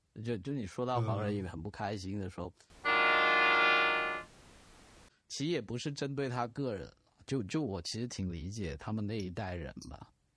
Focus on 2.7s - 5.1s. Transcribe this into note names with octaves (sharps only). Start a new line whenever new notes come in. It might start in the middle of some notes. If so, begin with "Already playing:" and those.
D#3 F#3 G#3 D4 F4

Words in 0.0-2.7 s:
就就你说到黄仁宇很不开心的时候，